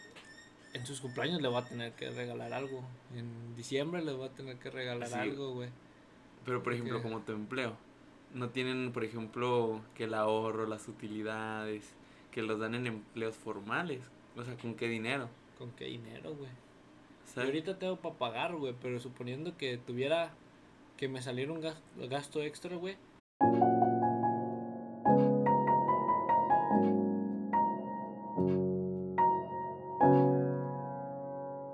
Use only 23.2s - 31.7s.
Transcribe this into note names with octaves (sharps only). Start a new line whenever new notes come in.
A#2 F#3 C#4 G#5
F#5
F#5
G#5
G#5
C#3 G#3 B3 G#5
A#5
A#5
B5
B5
A#5
G#5
G#2 F#3 A#3 C#4 G#5
A#5
F#2 C#3 F#3
A#5
C#3 F#3 B3 G#5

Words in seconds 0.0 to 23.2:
En sus cumpleaños le va a tener que regalar algo. En diciembre le va a tener que regalar Sí. algo, güey. Pero, por ejemplo, como tu empleo. No tienen, por ejemplo, que el ahorro, las utilidades, que los dan en empleos formales. O sea, ¿con qué dinero? ¿Con qué dinero, güey? Yo ahorita tengo para pagar, güey, pero suponiendo que tuviera que me saliera un gas- gasto extra, güey,